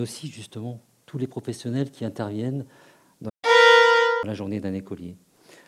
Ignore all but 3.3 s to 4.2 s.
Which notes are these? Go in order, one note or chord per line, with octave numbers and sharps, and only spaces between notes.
A#4 B4